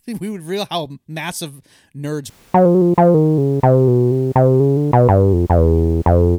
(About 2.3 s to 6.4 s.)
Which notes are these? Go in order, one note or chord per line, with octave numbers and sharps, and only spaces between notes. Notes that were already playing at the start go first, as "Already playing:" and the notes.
F#3
F3
F#3
F3
F3
D#3
C#3
C3
B2
C3
C3
C#3
D3
B2
G2
F2
F2
E2
F2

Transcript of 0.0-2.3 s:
know, we would realize how massive nerds